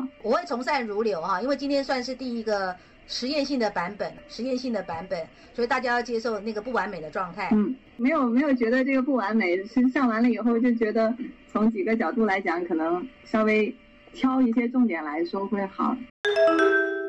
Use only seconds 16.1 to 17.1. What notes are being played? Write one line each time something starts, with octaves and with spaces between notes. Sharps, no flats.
G#4
E5
E4
G4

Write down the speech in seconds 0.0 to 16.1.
我会从善如流哈，因为今天算是第一个实验性的版本，实验性的版本，所以大家要接受那个不完美的状态。嗯，没有没有觉得这个不完美，是上完了以后就觉得从几个角度来讲，可能稍微挑一些重点来说会好，